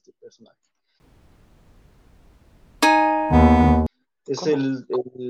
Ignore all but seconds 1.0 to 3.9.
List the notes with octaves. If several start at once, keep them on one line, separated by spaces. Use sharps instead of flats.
D#4 G#5
D#2 B3